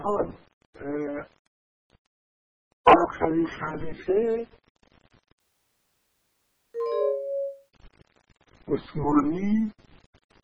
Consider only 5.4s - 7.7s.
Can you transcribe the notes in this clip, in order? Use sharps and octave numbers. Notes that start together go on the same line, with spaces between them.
A#4
C6
D5
G#4
C#5